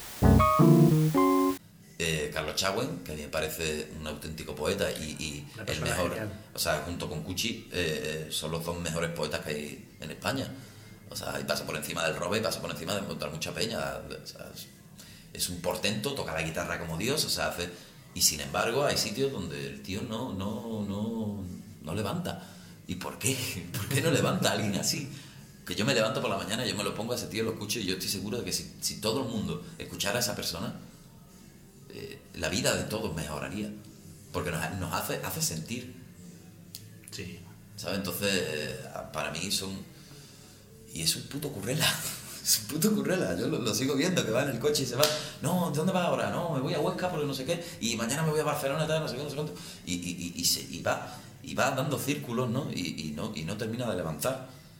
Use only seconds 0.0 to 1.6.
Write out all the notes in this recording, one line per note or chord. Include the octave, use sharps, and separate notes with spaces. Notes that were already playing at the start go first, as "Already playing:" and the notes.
C2 F#2 C3 A3
D#5 C#6 D#6
D3 D#3 F3 A#3 E4 F4
D#3
C#4 F#4 C6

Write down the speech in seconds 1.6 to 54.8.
Eh, Carlos Chagüen, que a mí me parece un auténtico poeta y, el mejor, genial. o sea, junto con Cuchi, eh, eh, son los dos mejores poetas que hay en España. O sea, y pasa por encima del robe, y pasa por encima de encontrar mucha peña. O sea, es, es un portento, toca la guitarra como Dios, o sea, hace... Y sin embargo, hay sitios donde el tío no, no, no, no levanta. ¿Y por qué? ¿Por qué no levanta a alguien así? Que yo me levanto por la mañana, yo me lo pongo a ese tío, lo escucho y yo estoy seguro de que si, si todo el mundo escuchara a esa persona, eh, la vida de todos mejoraría. Porque nos, nos hace, hace sentir, Sí. ¿sabes? Entonces, eh, para mí son... Y es un puto currela. Es un puto currela. Yo lo, sigo viendo, que va en el coche y se va. No, ¿de dónde vas ahora? No, me voy a Huesca porque no sé qué. Y mañana me voy a Barcelona, tal, no sé qué, no sé cuánto. Y, y, y, y se, y va, y va dando círculos, ¿no? Y, y no, y no termina de levantar.